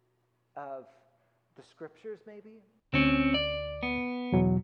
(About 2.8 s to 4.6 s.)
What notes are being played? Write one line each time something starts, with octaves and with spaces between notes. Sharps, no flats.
D2 C4 C#4
D5
B3
E2 B2 F#3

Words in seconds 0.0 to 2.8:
of the scriptures, maybe,